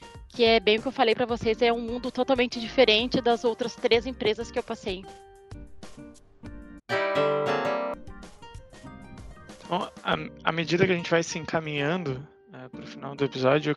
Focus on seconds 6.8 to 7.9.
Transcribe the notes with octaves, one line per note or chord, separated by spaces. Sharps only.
G3 D#4 E4 G4 D5 G5
D3 G3 C5 E5
F#3 A#3 C4 G#4 A5
G3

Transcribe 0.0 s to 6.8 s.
que é bem o que eu falei para vocês, é um mundo totalmente diferente das outras três empresas que eu passei.